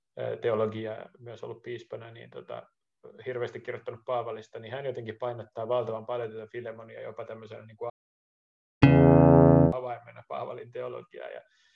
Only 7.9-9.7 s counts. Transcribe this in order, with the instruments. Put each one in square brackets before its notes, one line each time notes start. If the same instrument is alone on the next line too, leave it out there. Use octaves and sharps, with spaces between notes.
[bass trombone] E2 [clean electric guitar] C#3